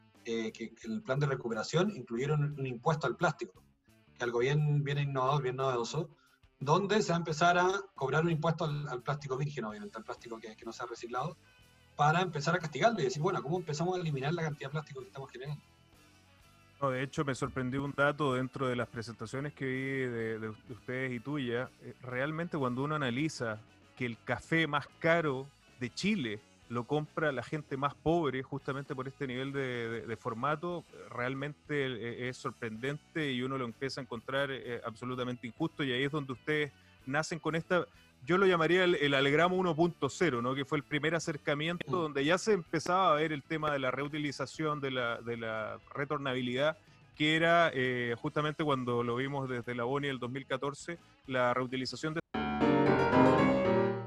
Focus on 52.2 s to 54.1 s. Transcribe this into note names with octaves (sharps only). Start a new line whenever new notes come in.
D2
C#3 F#3 A#3 D4
F1 G4
A#4
F2 C3 D#3 G#3 B4
C5
C2 C#5
A#2 G3